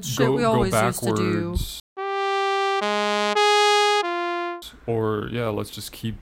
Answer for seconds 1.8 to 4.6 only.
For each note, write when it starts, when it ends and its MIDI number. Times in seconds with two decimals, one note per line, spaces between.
1.98 2.78 67
2.81 3.34 56
3.36 4.02 68
4.03 4.59 65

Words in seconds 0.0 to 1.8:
shit we always used to do.